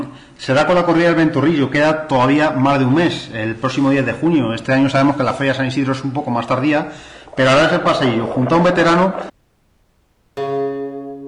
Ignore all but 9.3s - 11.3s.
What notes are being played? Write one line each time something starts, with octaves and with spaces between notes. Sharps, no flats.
C#3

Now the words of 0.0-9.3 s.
Se da con la corrida del Ventorrillo, queda todavía más de un mes, el próximo 10 de junio. Este año sabemos que la Feria San Isidro es un poco más tardía, pero ahora es el paseillo, junto a un veterano